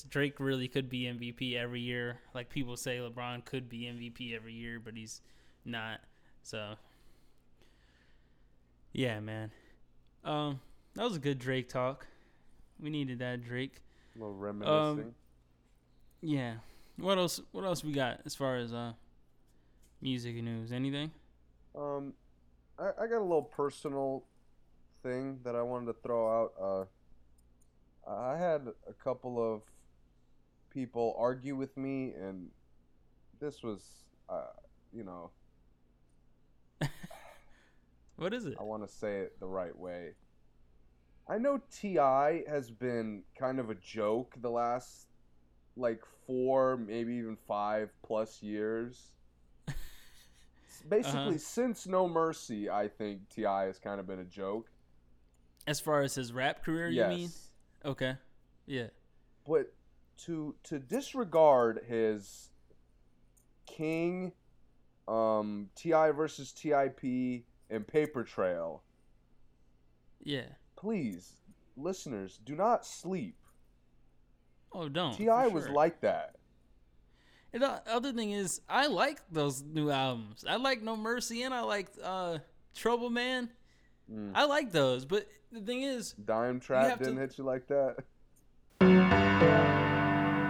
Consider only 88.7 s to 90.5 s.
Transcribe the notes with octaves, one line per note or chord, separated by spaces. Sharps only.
A1 F#3
G2
D3 E3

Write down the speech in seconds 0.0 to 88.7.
Drake really could be MVP every year. Like people say, LeBron could be MVP every year, but he's not. So, yeah, man. Um, that was a good Drake talk. We needed that Drake. A little reminiscing. Yeah. What else? What else we got as far as uh music and news? Anything? Um, I, I got a little personal thing that I wanted to throw out. Uh, I had a couple of people argue with me, and this was, uh, you know, What is it? I want to say it the right way. I know T.I. has been kind of a joke the last like four, maybe even five plus years. Basically, Uh-huh. since No Mercy, I think T.I. has kind of been a joke. As far as his rap career, yes, you mean? Okay. Yeah. but to to disregard his King, um, T.I. versus Tip, and Paper Trail. Yeah. Please, listeners, do not sleep. Oh, don't. T.I. was sure. like that. And the other thing is, I like those new albums. I like No Mercy and I like uh, Trouble Man. Mm. I like those, but the thing is, Dime Trap didn't hit you like that.